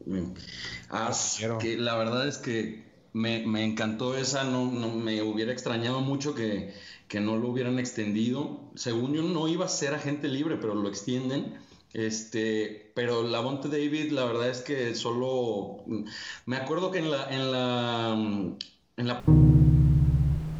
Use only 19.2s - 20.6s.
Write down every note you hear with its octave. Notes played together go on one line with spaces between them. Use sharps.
C#2 B2 D#3